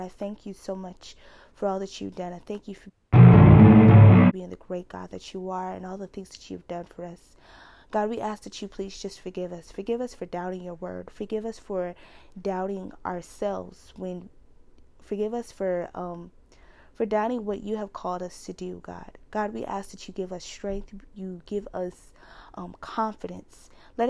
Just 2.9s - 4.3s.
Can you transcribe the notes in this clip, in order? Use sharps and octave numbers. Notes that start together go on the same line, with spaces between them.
B2 E3 F3
B1 G2 D#3 G#3
A2 C3 G#3 A3
G#2 C#3
F#3 B3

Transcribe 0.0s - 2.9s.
I thank you so much for all that you've done. I thank you for